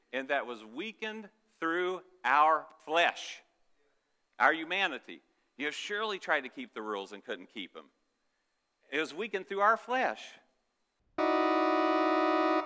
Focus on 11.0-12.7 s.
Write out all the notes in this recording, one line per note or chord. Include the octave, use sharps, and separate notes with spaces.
D#4 E4 F#4 D5 D#5